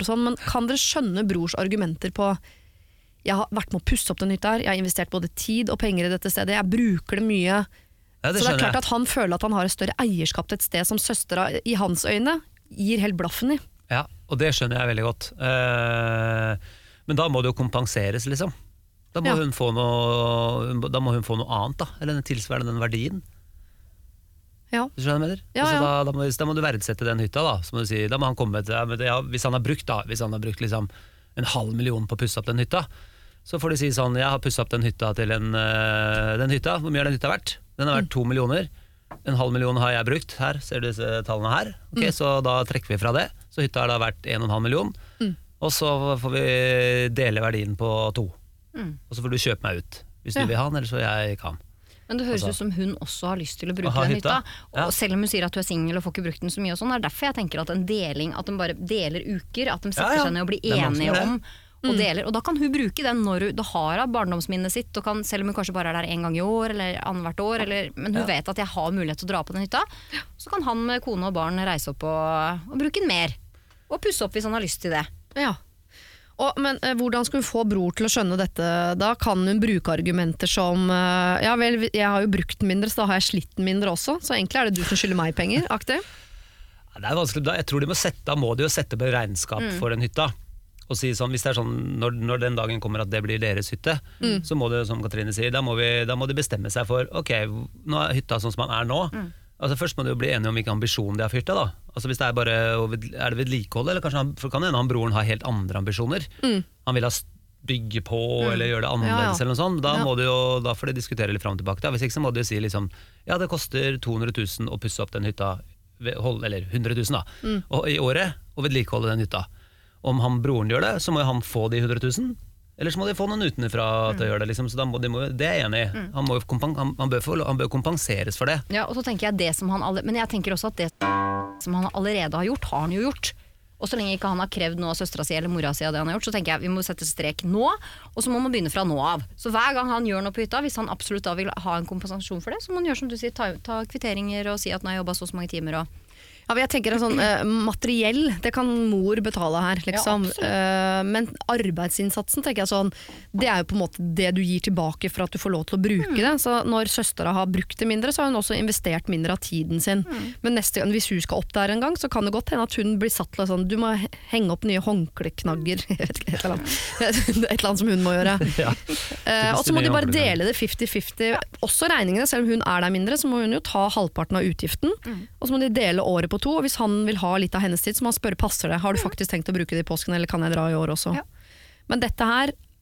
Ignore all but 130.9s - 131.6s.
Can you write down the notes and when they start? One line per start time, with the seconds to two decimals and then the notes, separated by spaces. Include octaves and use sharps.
131.01 G2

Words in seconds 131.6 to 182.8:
som han allerede har gjort, har han jo gjort. Og så lenge ikke han har krevd noe av søstera si eller mora si av det han har gjort, så tenker jeg vi må sette strek nå, og så må man begynne fra nå av. Så hver gang han gjør noe på hytta, hvis han absolutt da vil ha en kompensasjon for det, så må han gjøre som du sier, ta, ta kvitteringer og si at han har jobba så og så mange timer og Ja, jeg tenker en sånn uh, Materiell, det kan mor betale her, liksom. Ja, uh, men arbeidsinnsatsen, tenker jeg sånn Det er jo på en måte det du gir tilbake for at du får lov til å bruke det. Så når søstera har brukt det mindre, så har hun også investert mindre av tiden sin. Men neste gang, hvis hun skal opp der en gang, så kan det godt hende at hun blir satt til sånn Du må henge opp nye håndkleknagger. Jeg vet ikke, et eller annet. Et eller annet som hun må gjøre. Ja. uh, og så må de bare dele det 50-50. Også regningene, selv om hun er der mindre, så må hun jo ta halvparten av utgiften. Og så må de dele året på to, og hvis han vil ha litt av hennes tid, så må han spørre passer det. Har du faktisk tenkt å bruke det i påsken, eller kan jeg dra i år også? Ja. Men dette her